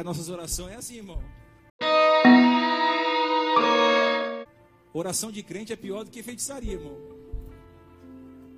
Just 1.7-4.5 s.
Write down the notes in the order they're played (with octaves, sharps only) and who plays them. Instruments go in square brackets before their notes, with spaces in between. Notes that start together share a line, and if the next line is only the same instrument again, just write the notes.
[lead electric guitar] D#4 [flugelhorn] B4 [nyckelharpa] D#5
[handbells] B3 A#6 [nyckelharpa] E4
[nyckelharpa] A#3 C#5 [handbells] D6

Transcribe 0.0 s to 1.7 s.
nossa oração é assim, irmão.